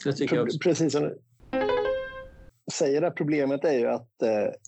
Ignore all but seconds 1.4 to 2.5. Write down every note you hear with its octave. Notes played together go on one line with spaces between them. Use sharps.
C4
G#4
B4
G#4
C5